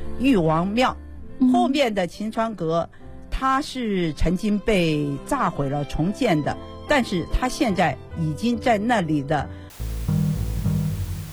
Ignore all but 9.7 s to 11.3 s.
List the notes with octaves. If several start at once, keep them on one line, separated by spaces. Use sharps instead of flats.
A1
G2 D#3 G3
A1
G2 D#3 G3
F1